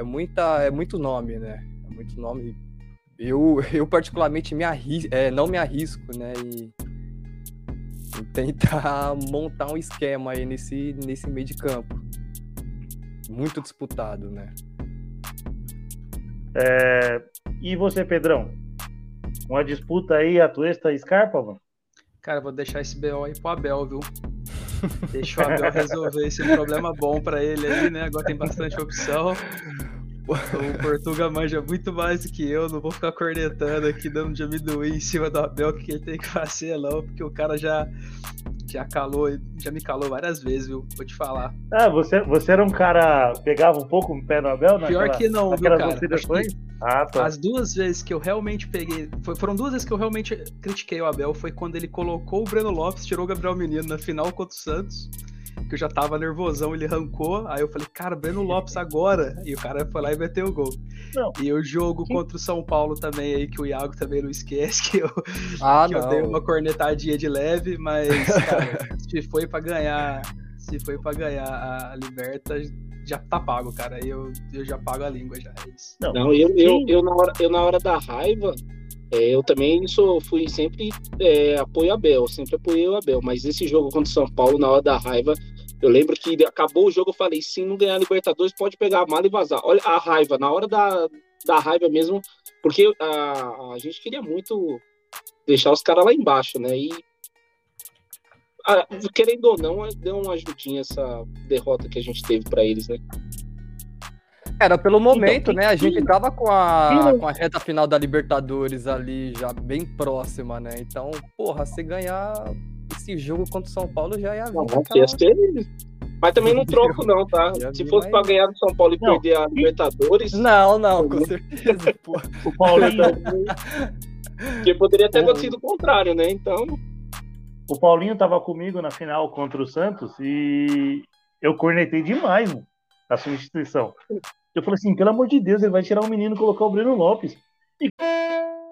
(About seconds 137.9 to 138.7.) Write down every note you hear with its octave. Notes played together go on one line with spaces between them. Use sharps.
E4